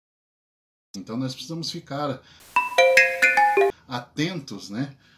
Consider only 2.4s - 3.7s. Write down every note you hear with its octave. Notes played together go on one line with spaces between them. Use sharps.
B5
C5 F5 D7
G#6 A#6 C7 C#7 D#7 E7
F#6 A6 C7 D7 D#7
G#5 A6
G4 F5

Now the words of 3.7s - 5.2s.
atentos, né?